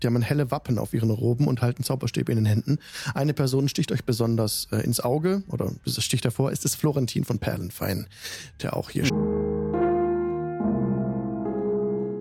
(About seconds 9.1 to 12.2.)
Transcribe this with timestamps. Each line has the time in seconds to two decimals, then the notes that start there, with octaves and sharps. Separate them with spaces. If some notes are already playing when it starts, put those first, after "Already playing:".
Already playing: D#2 D#3 G#3 G#4
9.74 F4
10.60 C2 A#2 G#3
11.45 G#4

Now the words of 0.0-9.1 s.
Die haben helle Wappen auf ihren Roben und halten Zauberstäbe in den Händen. Eine Person sticht euch besonders äh, ins Auge oder das sticht hervor, ist es Florentin von Perlenfein, der auch hier Hm.